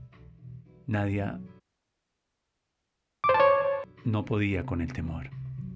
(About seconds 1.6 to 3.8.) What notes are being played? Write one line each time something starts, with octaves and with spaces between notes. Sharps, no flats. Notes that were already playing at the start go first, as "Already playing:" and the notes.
D6
C5
A5
C#5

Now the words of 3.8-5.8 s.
no podía con el temor